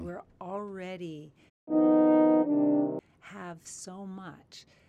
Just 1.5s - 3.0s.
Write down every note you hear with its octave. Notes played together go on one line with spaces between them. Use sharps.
F2 D#3 B3 D#4
C3 D#3 G3 D4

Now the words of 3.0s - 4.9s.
have so much